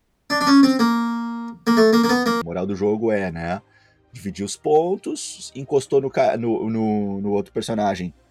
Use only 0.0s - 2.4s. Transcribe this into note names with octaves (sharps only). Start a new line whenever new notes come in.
D4
D4
C#4
C4
A#3
A#3
A3
A#3
A#3
B3
A#3